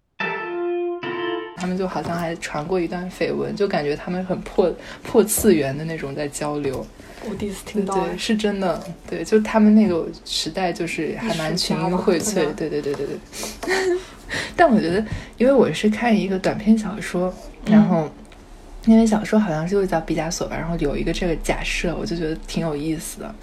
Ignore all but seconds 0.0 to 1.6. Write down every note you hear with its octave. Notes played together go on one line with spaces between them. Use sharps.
G4 A4 A#4 E5 A5
F4
E4 F4 A4 A#5 C6